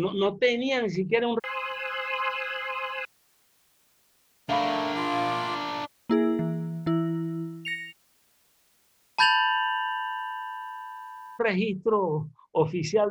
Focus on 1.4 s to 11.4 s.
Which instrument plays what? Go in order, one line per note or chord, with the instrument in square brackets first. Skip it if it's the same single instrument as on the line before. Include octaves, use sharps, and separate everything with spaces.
[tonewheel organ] C5 G#5 C6 D#6 E6 F#6
[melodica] A3 [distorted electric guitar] D4 A#4 [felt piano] E5 F5 B5
[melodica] F4 D6
[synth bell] A#3 E4 G#4
E3
E3 E4
A#6 C#7 F7
[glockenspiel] A5 B5 G6 A6 F7 F#7